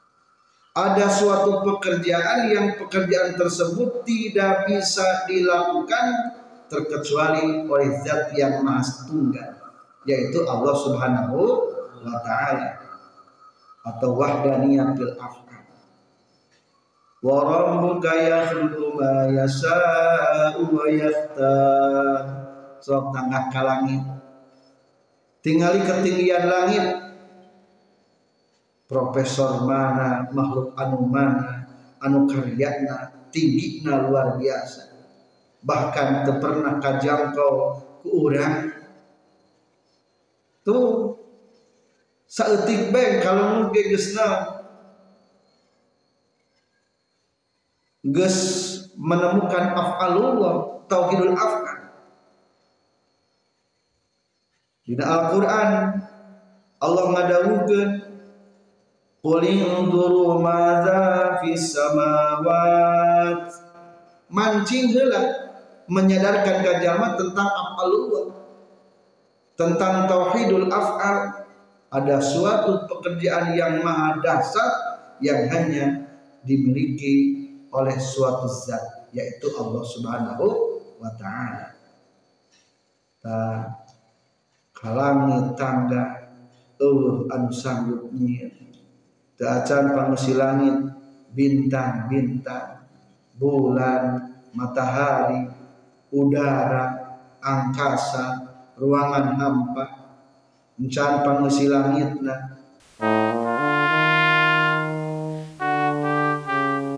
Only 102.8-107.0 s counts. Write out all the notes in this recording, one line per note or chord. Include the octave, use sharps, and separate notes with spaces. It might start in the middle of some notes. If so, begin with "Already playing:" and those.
A2 D#4
A#2
F4
D3
D#3
D3 F#4
G4
C#3 G4